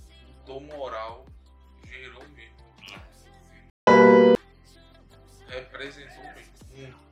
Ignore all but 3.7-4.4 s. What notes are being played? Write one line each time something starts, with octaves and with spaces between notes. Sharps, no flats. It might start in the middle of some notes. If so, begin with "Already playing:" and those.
B2 G3 A#3 B4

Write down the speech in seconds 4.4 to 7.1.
Representou. Muito.